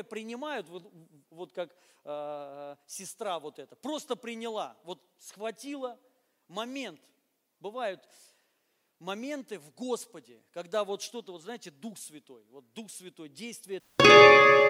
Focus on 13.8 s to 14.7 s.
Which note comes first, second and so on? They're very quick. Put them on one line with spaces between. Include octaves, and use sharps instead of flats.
C#5 G#4 D5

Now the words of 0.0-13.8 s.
принимают, вот, вот как э, сестра вот эта, просто приняла, вот схватила момент. Бывают моменты в Господе, когда вот что-то, вот знаете, Дух Святой, вот Дух Святой, действие